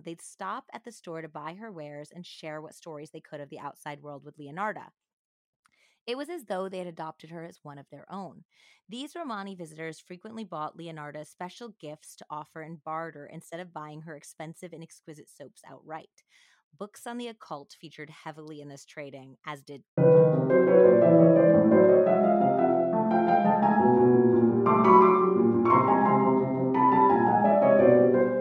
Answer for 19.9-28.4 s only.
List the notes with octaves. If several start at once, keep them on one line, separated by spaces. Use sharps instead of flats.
D#3 B4
D#3
C3
F#3 C5
F#3 B4 C#5
A#2 C5 D5
E3 D5 E5
E3 C#5 D#5
G#3 C5 D5
A2
F#3 C5 D5
F#3 C#5 D#5
G#3 E5 F#5
F3 D#5 F5
C3 D#5 F5
F3 E5 F#5
F3
A3
F3 F5 G5
G#3 F5 G5
G#3 G5 A5
A3 G#5 A#5
B2
B2
A#2
A#2
G3
A3 C6 D6
F#3 B5 C#6
F#3 C6 D6
G3
A#2
A#2
C#6
C3 A#5 C6
G#3 G#5 A#5
C3 A#5 C6
C3
C3
C3
G3 A5 B5
G3 A5 B5
A#2 G#5 A#5
G#3 F#5 G#5
G#3 D5 E5
C3 C#5 D#5
B2 C5 D5
G3
G3 C5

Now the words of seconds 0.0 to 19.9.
they'd stop at the store to buy her wares and share what stories they could of the outside world with Leonarda. It was as though they had adopted her as one of their own. These Romani visitors frequently bought Leonarda special gifts to offer in barter instead of buying her expensive and exquisite soaps outright. Books on the occult featured heavily in this trading, as did